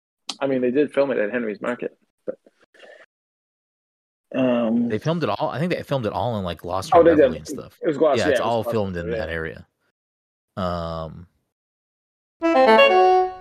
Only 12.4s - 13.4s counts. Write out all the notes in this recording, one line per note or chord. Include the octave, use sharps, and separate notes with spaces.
E4
C4
A3
C#5
F#4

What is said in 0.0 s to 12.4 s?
I mean, they did film it at Henry's Market, but um, They filmed it all. I think they filmed it all in like Lost Oh, in they did. and stuff. it was Gloss. yeah, it's it all Gloss- filmed in yeah. that area. Um,